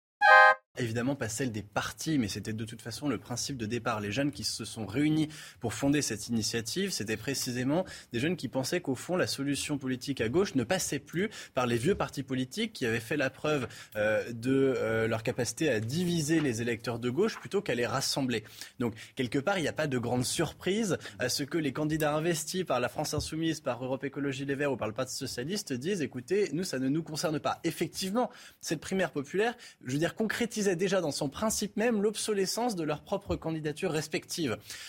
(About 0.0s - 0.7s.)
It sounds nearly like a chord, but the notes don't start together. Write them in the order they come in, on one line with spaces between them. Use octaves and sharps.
G#5 G5 D#5 C5